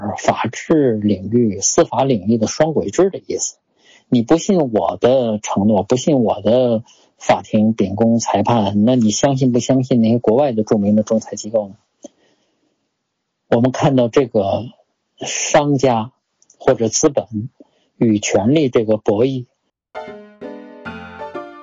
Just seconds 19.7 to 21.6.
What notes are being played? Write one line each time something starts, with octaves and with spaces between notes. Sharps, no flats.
A4 D#5 F5 F#5
G#3
G#3 B3 D4
F2 A3 F6 F#6 D#7
A4 D5 A5
D4 F4 D5 D6